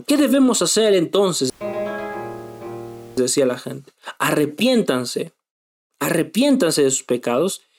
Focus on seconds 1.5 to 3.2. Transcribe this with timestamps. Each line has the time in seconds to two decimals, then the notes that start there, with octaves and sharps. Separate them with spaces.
1.60 A#2 G3 G#3
1.73 G#3
1.85 C#4 E4
1.98 E4 G#4
2.10 A#2 G3
2.61 A#2 G3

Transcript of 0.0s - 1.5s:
¿Qué debemos hacer entonces?